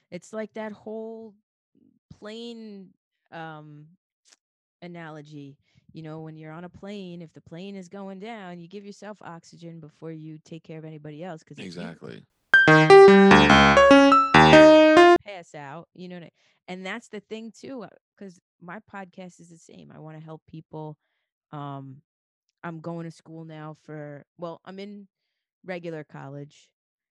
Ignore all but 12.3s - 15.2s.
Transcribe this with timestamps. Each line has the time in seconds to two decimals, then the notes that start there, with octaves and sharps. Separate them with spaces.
12.54 G6
12.67 D#3
12.90 G4
13.08 G3
13.31 D2
13.49 C#2
13.77 C#5
13.91 C#4
14.12 E6
14.34 D#2
14.53 D#4
14.97 F4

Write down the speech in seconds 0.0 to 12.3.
It's like that whole plane um analogy. You know, when you're on a plane, if the plane is going down, you give yourself oxygen before you take care of anybody else because Exactly.